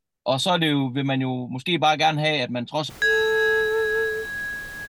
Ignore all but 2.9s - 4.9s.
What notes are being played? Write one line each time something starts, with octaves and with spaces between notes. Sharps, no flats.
A4 G#6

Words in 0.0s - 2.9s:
Og så er det jo, vil man jo måske bare gerne have, at man trods